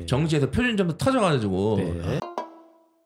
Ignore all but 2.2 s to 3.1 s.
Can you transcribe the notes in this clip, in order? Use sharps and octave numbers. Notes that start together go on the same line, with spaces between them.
F4
E4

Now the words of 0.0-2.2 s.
정시에서 표준 점수 터져가지고 네.